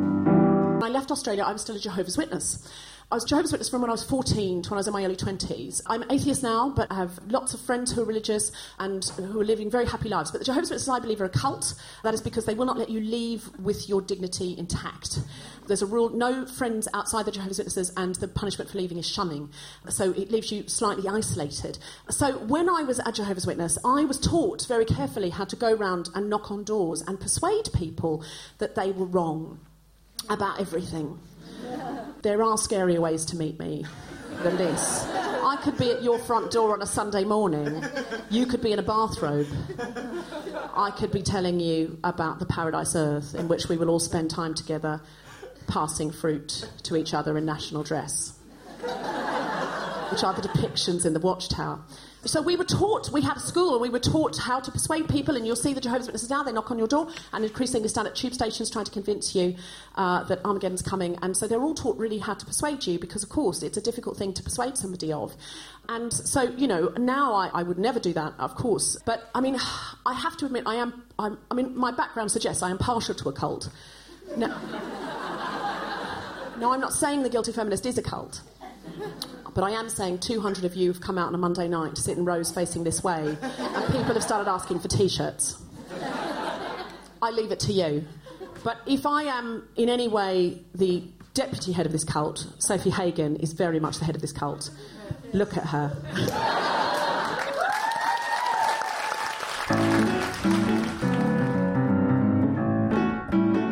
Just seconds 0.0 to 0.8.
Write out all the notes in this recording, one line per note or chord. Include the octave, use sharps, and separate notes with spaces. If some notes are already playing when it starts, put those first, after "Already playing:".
Already playing: G2 E3 G3 B3
E3 G3 B3